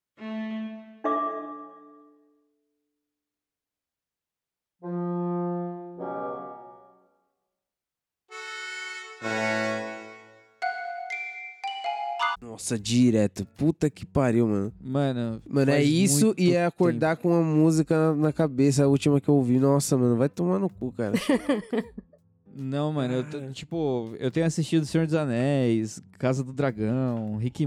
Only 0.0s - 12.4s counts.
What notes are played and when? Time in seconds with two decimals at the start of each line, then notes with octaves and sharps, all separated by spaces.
0.19 A3
1.04 D4 A4 E5 D6
4.82 F3
5.97 C#2 B2 F#3 C#4 G4
8.31 F#4 A4
9.23 A2 C#4 F#4 B4
10.62 F5 F#5 F#6
11.10 C7 D7
11.64 G5 F#7
11.84 F5 G#5
12.19 A#5 B5 D6 D#6 F#6 C7